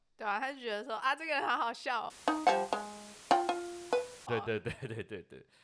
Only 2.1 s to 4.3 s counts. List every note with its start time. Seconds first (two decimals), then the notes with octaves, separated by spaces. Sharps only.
2.28 D#4
2.47 F3 G3 F#5
2.73 G#3
3.31 F4 G5
3.49 F4
3.93 B4